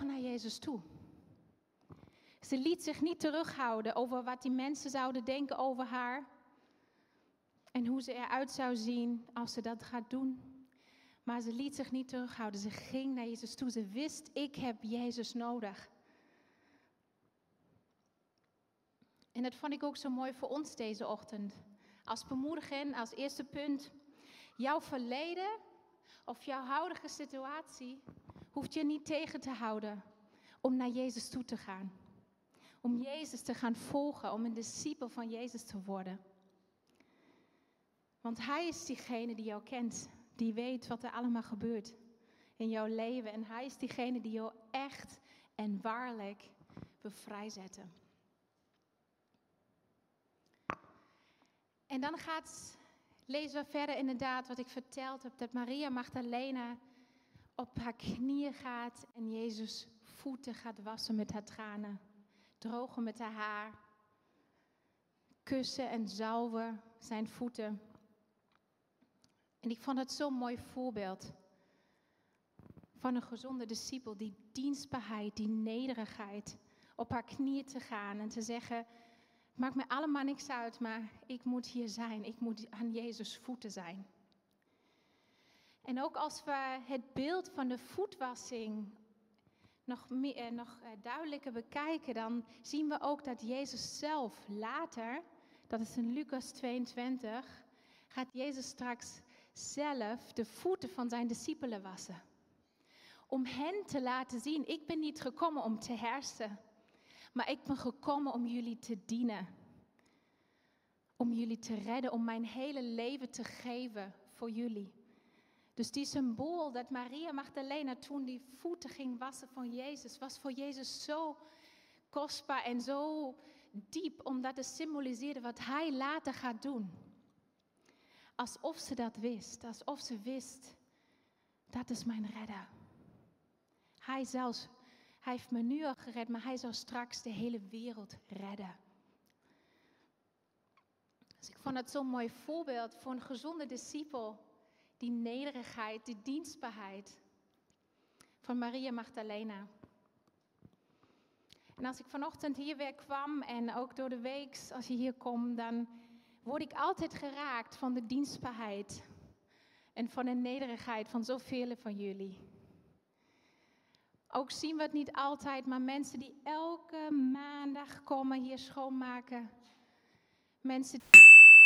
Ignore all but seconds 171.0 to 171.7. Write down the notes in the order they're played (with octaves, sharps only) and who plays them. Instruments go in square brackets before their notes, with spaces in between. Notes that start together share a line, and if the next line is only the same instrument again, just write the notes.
[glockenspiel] E7